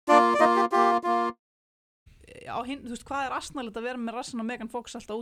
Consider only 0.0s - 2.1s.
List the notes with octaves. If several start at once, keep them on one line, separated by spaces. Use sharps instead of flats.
A#3 D4 F4 D5
D5
A#3 D#4 F4 D#5
G4
A#3 F4 G4
A#3 F4